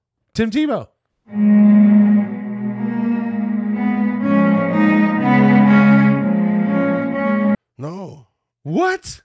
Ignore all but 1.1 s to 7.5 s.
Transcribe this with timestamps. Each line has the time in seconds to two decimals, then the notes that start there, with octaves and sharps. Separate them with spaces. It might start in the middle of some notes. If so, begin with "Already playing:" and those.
1.29 A#2 F#3 G#3
2.26 B2 G#3
2.75 A#3
3.24 A#2 G#3
3.73 B3
4.21 A#2 F3 G#3 C#4
4.69 D#4
5.18 C#3 G#3 B3
5.67 C#4
6.15 A#2 F3 G#3
6.64 C#4
7.12 A#2 G#3 C#4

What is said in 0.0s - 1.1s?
Tim Tebow.